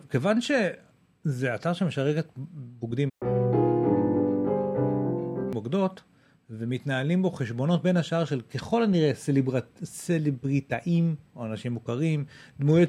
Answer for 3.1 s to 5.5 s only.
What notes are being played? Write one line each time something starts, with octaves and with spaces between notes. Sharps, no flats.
B2 G3 B3
D#3 B3 F4 G#4
G#2 F3 B3 D4 G#4
G3 B3 D4 G#4
D3 G3 D4 G#4 C5
C3 G3 D4 G#4 B4
F3 B3 F4
G3 C4 G4